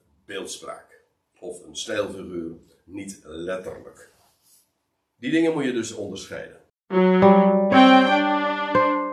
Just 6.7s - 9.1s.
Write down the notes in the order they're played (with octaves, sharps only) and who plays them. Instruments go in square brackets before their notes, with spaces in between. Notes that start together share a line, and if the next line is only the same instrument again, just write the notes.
[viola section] F#3
[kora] G3
[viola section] C4 G5 [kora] C#5
[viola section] D4
[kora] C5